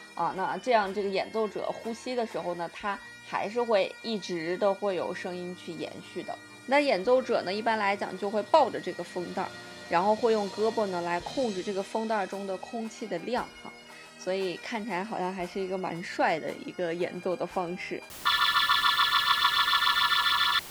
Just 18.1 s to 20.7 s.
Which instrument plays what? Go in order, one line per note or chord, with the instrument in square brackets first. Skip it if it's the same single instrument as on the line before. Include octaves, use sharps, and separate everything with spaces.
[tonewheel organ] B5 C#6 D6 E6 F6 A6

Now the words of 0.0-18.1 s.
啊。那这样这个演奏者呼吸的时候呢，它还是会一直都会有声音去延续的。那演奏者呢，一般来讲就会抱着这个风袋，然后会用胳膊呢来控制这个风袋中的空气的量哈，所以看起来好像还是一个蛮帅的一个演奏的方式。